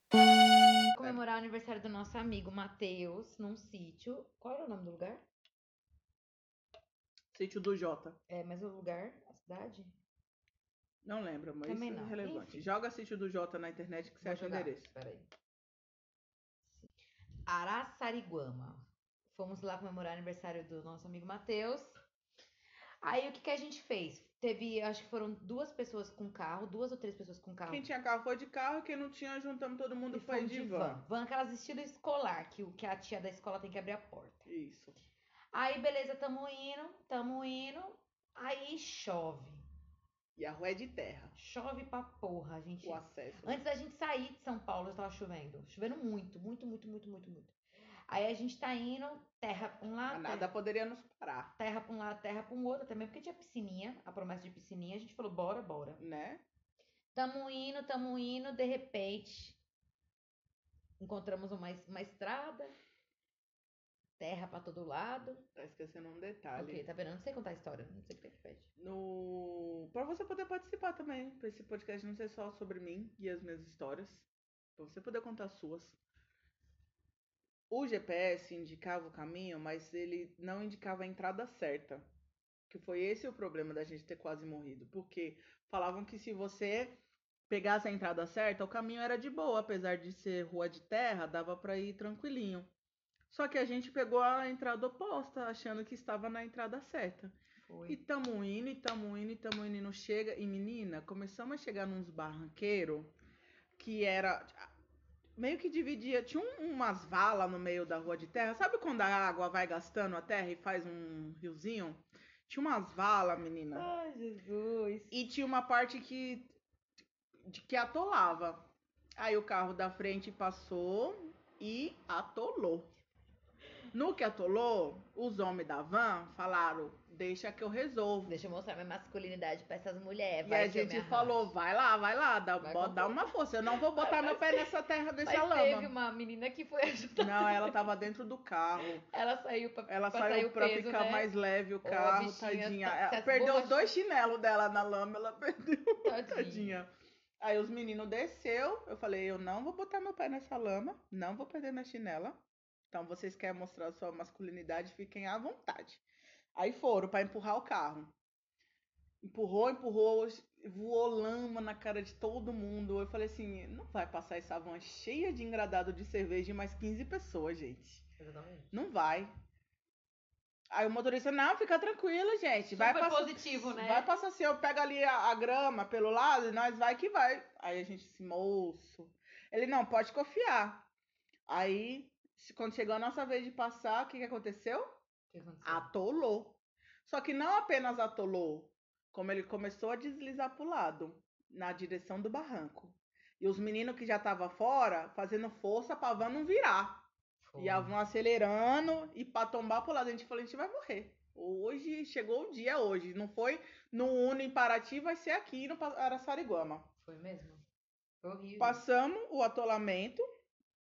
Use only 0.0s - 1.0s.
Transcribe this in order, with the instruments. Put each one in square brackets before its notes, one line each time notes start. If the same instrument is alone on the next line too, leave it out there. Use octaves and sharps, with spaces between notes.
[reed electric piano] A3 [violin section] F#5